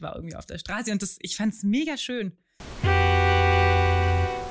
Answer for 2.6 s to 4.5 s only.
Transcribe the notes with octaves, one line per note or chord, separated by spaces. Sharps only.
F2 F#4 G4 B4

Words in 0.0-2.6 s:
war irgendwie auf der Straße. Und das, ich fand's mega schön.